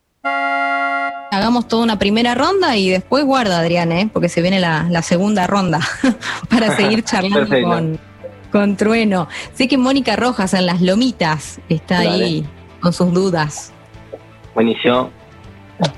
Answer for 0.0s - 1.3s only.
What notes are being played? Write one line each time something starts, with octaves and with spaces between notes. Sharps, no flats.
C#4 F5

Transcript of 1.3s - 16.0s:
Hagamos toda una primera ronda y después guarda, Adrián, ¿eh? porque se viene la, segunda ronda para seguir charlando con, con Trueno. Sé que Mónica Rojas en Las Lomitas está ahí con sus dudas. Buenísimo.